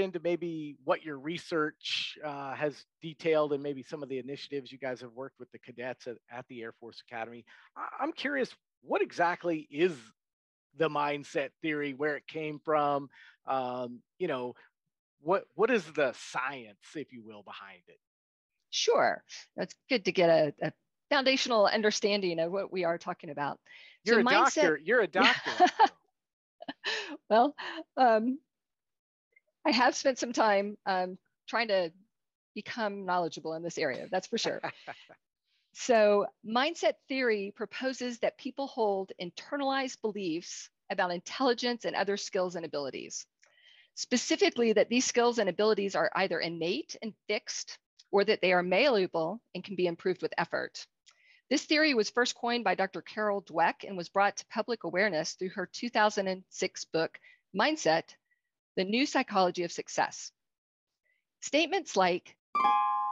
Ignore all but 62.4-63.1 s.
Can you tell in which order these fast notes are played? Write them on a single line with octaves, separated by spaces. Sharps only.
D6 C6 G#5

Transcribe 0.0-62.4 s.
into maybe what your research uh, has detailed and maybe some of the initiatives you guys have worked with the cadets at, at the Air Force Academy, I'm curious what exactly is the mindset theory, where it came from, um, you know, what what is the science, if you will, behind it? Sure, that's good to get a, a foundational understanding of what we are talking about. You're so a mindset, doctor. You're a doctor. well, um, I have spent some time um, trying to become knowledgeable in this area. That's for sure. so, mindset theory proposes that people hold internalized beliefs about intelligence and other skills and abilities. Specifically, that these skills and abilities are either innate and fixed, or that they are malleable and can be improved with effort. This theory was first coined by Dr. Carol Dweck and was brought to public awareness through her 2006 book, Mindset The New Psychology of Success. Statements like,